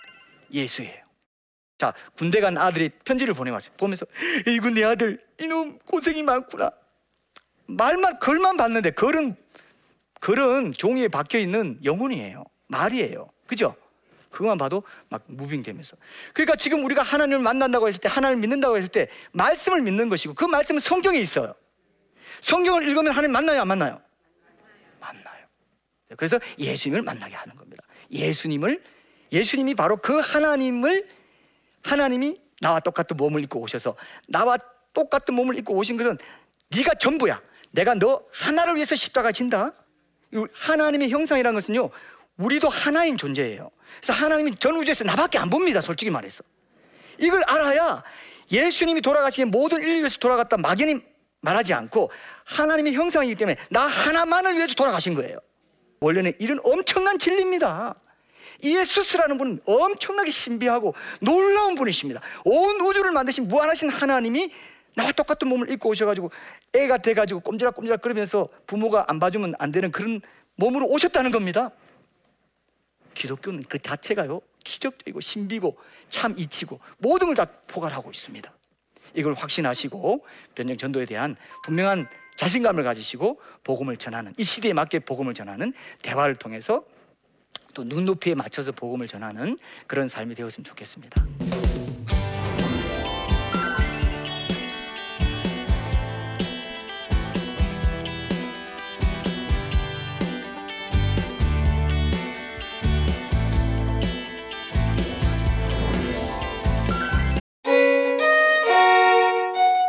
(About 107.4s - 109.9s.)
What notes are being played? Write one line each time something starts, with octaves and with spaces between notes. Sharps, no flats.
C#4 B4
D#5
F#4 A#4
F#5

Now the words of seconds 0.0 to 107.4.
예수예요. 자, 군대 간 아들이 편지를 보내왔어요. 보면서 이군 내 아들 이놈 고생이 많구나. 말만 글만 봤는데 글은 글은 종이에 박혀 있는 영혼이에요. 말이에요. 그죠? 그것만 봐도 막 무빙되면서. 그러니까 지금 우리가 하나님을 만난다고 했을 때, 하나님을 믿는다고 했을 때, 말씀을 믿는 것이고, 그 말씀은 성경에 있어요. 성경을 읽으면 하나님 만나요, 안 만나요? 만나요. 그래서 예수님을 만나게 하는 겁니다. 예수님을, 예수님이 바로 그 하나님을, 하나님이 나와 똑같은 몸을 입고 오셔서, 나와 똑같은 몸을 입고 오신 것은 네가 전부야. 내가 너 하나를 위해서 십자가 진다. 하나님의 형상이라는 것은요, 우리도 하나인 존재예요. 그래서 하나님이 전 우주에서 나밖에 안 봅니다. 솔직히 말해서. 이걸 알아야 예수님이 돌아가시기 모든 인류 위해서 돌아갔다 막연히 말하지 않고 하나님의 형상이기 때문에 나 하나만을 위해서 돌아가신 거예요. 원래는 이런 엄청난 진리입니다. 이에수스라는 분은 엄청나게 신비하고 놀라운 분이십니다. 온 우주를 만드신 무한하신 하나님이 나와 똑같은 몸을 입고 오셔가지고 애가 돼가지고 꼼지락꼼지락 그러면서 부모가 안 봐주면 안 되는 그런 몸으로 오셨다는 겁니다. 기독교는 그 자체가요 기적적이고 신비고 참 이치고 모든 걸다 포괄하고 있습니다. 이걸 확신하시고 변정 전도에 대한 분명한 자신감을 가지시고 복음을 전하는 이 시대에 맞게 복음을 전하는 대화를 통해서 또 눈높이에 맞춰서 복음을 전하는 그런 삶이 되었으면 좋겠습니다.